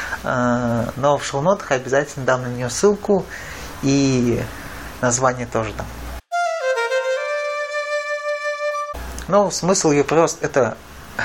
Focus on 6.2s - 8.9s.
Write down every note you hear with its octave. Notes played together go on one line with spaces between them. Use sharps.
F5
E5
C5
A#4
C5
C5
D5
D6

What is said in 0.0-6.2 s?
а, но в шоу-нотах обязательно дам на нее ссылку и название тоже там.